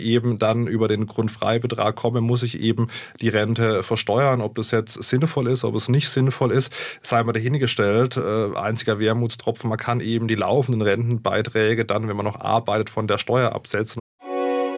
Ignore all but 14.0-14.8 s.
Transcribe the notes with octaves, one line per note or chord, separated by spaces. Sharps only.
C#4 F#4 B4